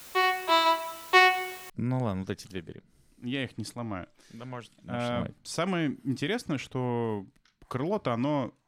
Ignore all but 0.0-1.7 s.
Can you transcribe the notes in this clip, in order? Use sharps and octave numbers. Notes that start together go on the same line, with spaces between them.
F#4
E4
F#4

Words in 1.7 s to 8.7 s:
Ну ладно, вот эти две бери. Я их не сломаю. Да может, А, Самое интересное, что крыло-то оно